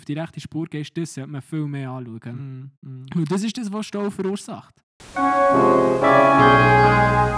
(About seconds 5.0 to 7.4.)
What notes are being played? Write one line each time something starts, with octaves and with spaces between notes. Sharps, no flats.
C#4 C#5 F#5
C3 F3 G#3 C5
C#3 C#4 E4 D5 E5 G5 G#5
B1 G#4 C6 G6
G#3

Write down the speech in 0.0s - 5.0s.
die rechte Spur gehst, das sollte man viel mehr anschauen. Mm, mm. Und das ist das, was Stau verursacht.